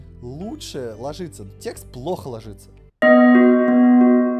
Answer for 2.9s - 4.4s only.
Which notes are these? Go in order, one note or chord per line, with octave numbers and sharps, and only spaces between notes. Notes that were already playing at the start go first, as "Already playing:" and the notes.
B3 D#5
F#4
B3
F#4